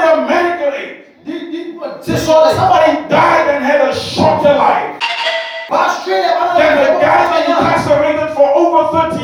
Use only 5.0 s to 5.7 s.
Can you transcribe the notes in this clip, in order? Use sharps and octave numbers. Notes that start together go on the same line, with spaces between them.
A#5
F5
A#5
E5